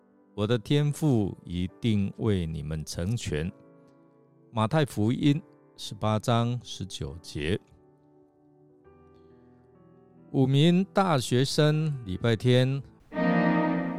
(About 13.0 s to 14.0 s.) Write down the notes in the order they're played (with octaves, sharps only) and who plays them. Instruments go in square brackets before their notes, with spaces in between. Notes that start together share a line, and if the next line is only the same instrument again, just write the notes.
[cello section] E3 F3 A#3 C4 D4 D#4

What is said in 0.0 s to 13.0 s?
我的天父一定为你们成全。马太福音十八章十九节。五名大学生礼拜天